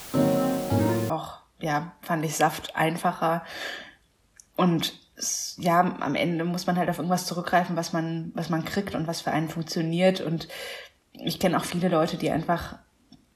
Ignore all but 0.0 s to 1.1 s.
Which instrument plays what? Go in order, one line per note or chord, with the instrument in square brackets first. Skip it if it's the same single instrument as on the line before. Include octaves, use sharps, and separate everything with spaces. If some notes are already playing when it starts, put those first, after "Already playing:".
[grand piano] D#3 F#3 A#3 [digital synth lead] C4
[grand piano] A2 F#3 A#3 [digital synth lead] C#4
[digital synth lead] D#4
F4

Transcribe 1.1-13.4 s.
auch ja, fand ich Saft einfacher. Und ja, am Ende muss man halt auf irgendwas zurückgreifen, was man, was man kriegt und was für einen funktioniert. Und ich kenne auch viele Leute, die einfach